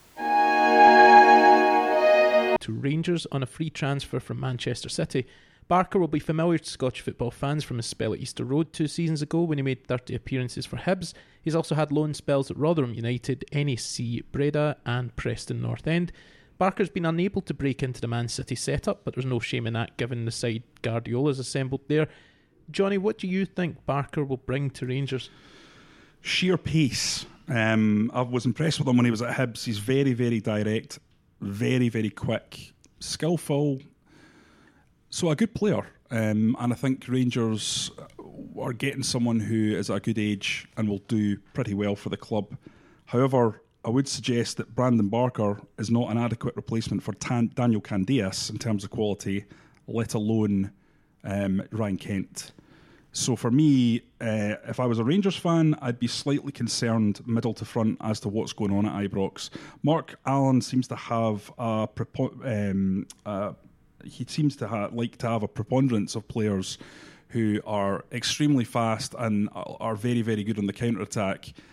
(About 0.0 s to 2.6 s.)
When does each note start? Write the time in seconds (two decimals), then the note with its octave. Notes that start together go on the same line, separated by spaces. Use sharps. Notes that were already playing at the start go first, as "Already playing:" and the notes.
0.20 A#3 D#4 F#4 G#5
1.93 A#3 F#4 D#5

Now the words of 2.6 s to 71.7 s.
to Rangers on a free transfer from Manchester City. Barker will be familiar to Scottish football fans from his spell at Easter Road two seasons ago when he made 30 appearances for Hibs. He's also had loan spells at Rotherham United, NAC Breda, and Preston North End. Barker's been unable to break into the Man City setup, but there's no shame in that given the side Guardiola's assembled there. Johnny, what do you think Barker will bring to Rangers? Sheer pace. Um, I was impressed with him when he was at Hibs. He's very, very direct, very, very quick, skillful. So a good player, um, and I think Rangers are getting someone who is at a good age and will do pretty well for the club. However, I would suggest that Brandon Barker is not an adequate replacement for Tan- Daniel Candeias in terms of quality, let alone um, Ryan Kent. So for me, uh, if I was a Rangers fan, I'd be slightly concerned middle to front as to what's going on at Ibrox. Mark Allen seems to have a um, uh, he seems to ha- like to have a preponderance of players who are extremely fast and are very very good on the counter attack.